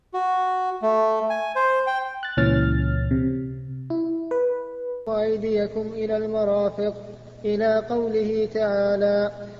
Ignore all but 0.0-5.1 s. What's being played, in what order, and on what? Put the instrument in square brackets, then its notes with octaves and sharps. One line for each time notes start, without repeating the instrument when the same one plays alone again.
[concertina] F#4
A3
G#5
C5
G5
[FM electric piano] F#6 A6
C#2 A#2 E3 C#4 F6 A6
C3
E4
B4